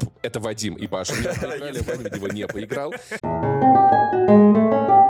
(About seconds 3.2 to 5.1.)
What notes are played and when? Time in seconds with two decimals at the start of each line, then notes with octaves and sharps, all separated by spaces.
3.23 E2
3.43 C#3
3.61 C4
3.75 G4
3.92 G#5
4.13 F#4
4.28 G#3
4.55 A3
4.71 C#4
4.88 G4